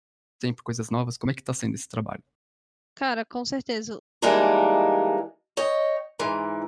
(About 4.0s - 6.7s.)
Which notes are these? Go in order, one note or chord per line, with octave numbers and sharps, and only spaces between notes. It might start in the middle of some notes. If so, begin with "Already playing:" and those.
E3 G3 G#3 A#3 D4 D#4
C#5 D#5 G5
G#2 E3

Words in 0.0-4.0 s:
sempre coisas novas. Como é que está sendo esse trabalho? Cara, com certeza.